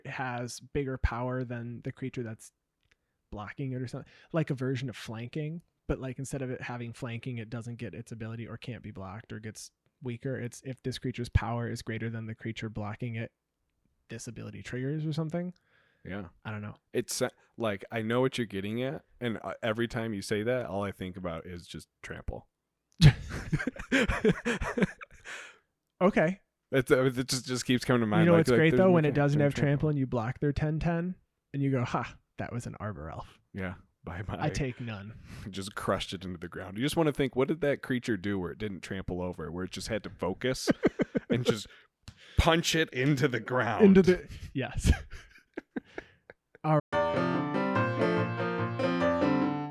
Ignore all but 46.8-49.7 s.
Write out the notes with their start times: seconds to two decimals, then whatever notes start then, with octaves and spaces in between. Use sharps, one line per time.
46.93 E2 D5
47.14 C3 F3
47.33 D3
47.54 G3 C4
47.75 A#2 C5
47.97 F3 A3 D4
48.17 A#2
48.37 F3 A#3
48.58 A#2
48.79 F3 C4
49.00 F2 D5
49.21 D3 G3 C4
49.41 D3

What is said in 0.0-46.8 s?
has bigger power than the creature that's blocking it or something, like a version of flanking, but like instead of it having flanking, it doesn't get its ability or can't be blocked or gets weaker. It's if this creature's power is greater than the creature blocking it, this ability triggers or something. Yeah. I don't know. It's like I know what you're getting at, and uh, every time you say that, all I think about is just trample. Okay. It's, uh, it just just keeps coming to mind. you know like, what's like, great though when it doesn't have trample and you block their 10-10 and you go, ha, that was an arbor elf. Yeah, bye bye. I take none. just crushed it into the ground. You just want to think, what did that creature do where it didn't trample over, where it just had to focus and just punch it into the ground? Into the yes. All